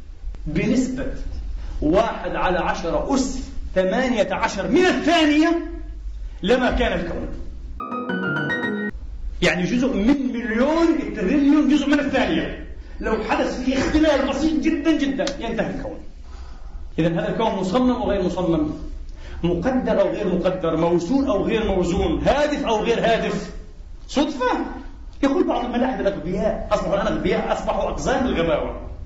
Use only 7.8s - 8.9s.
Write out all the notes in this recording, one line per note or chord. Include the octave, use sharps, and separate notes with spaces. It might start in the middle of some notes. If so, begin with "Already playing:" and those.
Already playing: D6 D#6
B3 D#6
F#3 F#6
D3 F6
F#6
B3 A#6
G#3 A#6